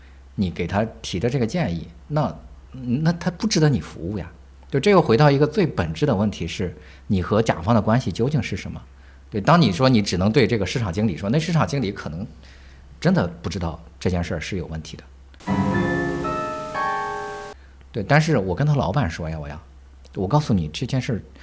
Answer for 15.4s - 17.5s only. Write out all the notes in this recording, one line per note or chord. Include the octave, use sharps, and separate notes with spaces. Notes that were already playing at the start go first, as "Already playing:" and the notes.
F#1 D2 G#2 G3 B5 B6
A#1 F4 A6
A4 D#5 E6
G#4 A#4 D5 G5 A5 C#6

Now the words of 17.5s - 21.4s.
对，但是我跟他老板说呀，我要我告诉你这件事儿，